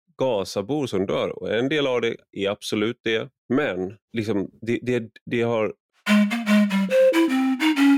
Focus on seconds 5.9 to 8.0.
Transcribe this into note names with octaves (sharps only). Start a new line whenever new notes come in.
G#3
A#3
G#3
G3
C5
E4
C4
D#4
C#4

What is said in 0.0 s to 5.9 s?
Gazabor som dör. Och en del av det är absolut det. Men liksom, det, det, det har